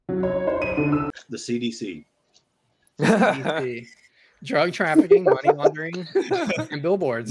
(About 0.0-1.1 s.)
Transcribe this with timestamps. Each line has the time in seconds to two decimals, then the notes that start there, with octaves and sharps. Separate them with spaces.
0.09 F#3
0.23 C#5
0.47 C5
0.62 D#7
0.77 D3
0.92 E6